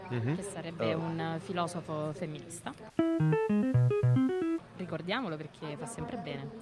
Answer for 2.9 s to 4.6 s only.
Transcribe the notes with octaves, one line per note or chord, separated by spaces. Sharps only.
E4
D#3
A4
G#3
C4
B2
G#4
B2
C4
F#4
E4